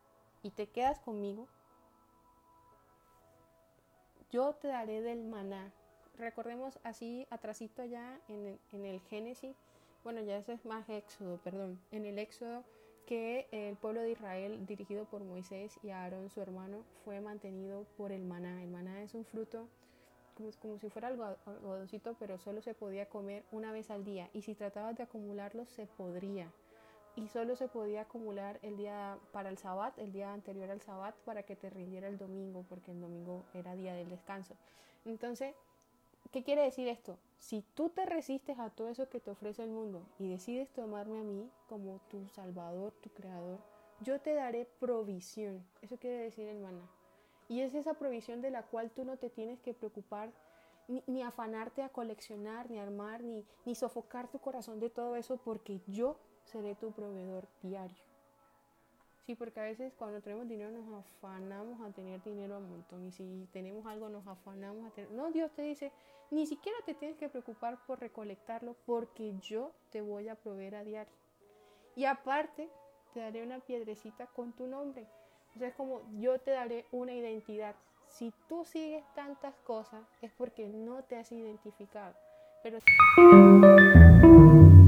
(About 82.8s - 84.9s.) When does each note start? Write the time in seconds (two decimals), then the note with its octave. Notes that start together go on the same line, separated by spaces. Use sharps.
82.87 C#7
83.00 D#6
83.18 F4
83.32 G3
83.63 D5
83.78 A6
83.95 E2
84.10 A#1
84.23 E4
84.38 D#3
84.61 F#2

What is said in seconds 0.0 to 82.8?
y te quedas conmigo, yo te daré del maná. Recordemos así, atrasito allá en el, en el Génesis, bueno, ya eso es más Éxodo, perdón, en el Éxodo que el pueblo de Israel, dirigido por Moisés y Aarón, su hermano, fue mantenido por el maná. El maná es un fruto como, como si fuera algo algodoncito, pero solo se podía comer una vez al día. Y si tratabas de acumularlo, se podría. Y solo se podía acumular el día para el sabbat, el día anterior al sabbat, para que te rindiera el domingo, porque el domingo era día del descanso. Entonces, ¿qué quiere decir esto? Si tú te resistes a todo eso que te ofrece el mundo y decides tomarme a mí como tu salvador, tu creador, yo te daré provisión. Eso quiere decir el maná. Y es esa provisión de la cual tú no te tienes que preocupar ni, afanarte a coleccionar, ni armar, ni, ni sofocar tu corazón de todo eso, porque yo seré tu proveedor diario. Sí, porque a veces cuando tenemos dinero nos afanamos a tener dinero a montón y si tenemos algo nos afanamos a tener... No, Dios te dice, ni siquiera te tienes que preocupar por recolectarlo porque yo te voy a proveer a diario. Y aparte, te daré una piedrecita con tu nombre. O sea, es como yo te daré una identidad. Si tú sigues tantas cosas es porque no te has identificado. Pero